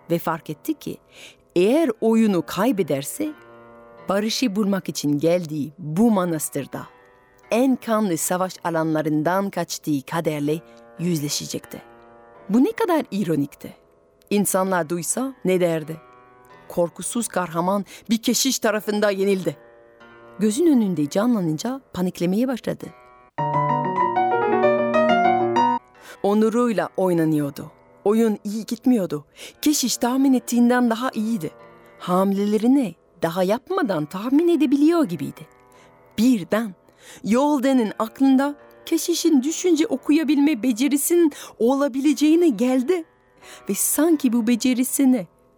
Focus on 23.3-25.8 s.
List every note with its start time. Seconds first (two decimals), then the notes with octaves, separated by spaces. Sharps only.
23.38 D3 A#5
23.54 D3 B5
23.69 B3 A#5
23.85 F#3 A#5
23.96 B5
24.00 A#2 A#5
24.16 A#2 F#5
24.31 B2 A#4
24.42 G#4
24.47 A#3
24.52 F#4
24.63 B2 D5
24.78 A#3 D5
24.93 A#3 D#5
25.09 F#3 F5
25.24 A#2 F#5
25.40 A#2
25.56 B3 A#5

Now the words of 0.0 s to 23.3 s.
ve fark etti ki eğer oyunu kaybederse barışı bulmak için geldiği bu manastırda en kanlı savaş alanlarından kaçtığı kaderle yüzleşecekti. Bu ne kadar ironikti. İnsanlar duysa ne derdi? Korkusuz kahraman bir keşiş tarafında yenildi. Gözün önünde canlanınca paniklemeye başladı.